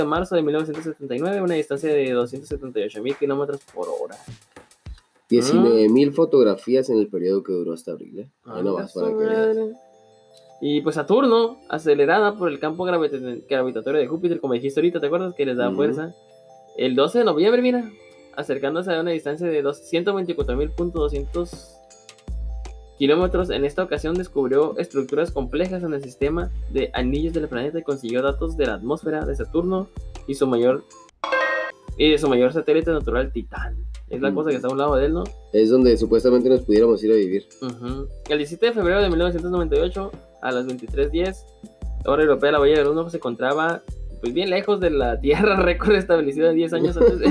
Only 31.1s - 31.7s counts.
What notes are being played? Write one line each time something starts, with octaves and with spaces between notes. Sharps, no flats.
C#6
C5
D#5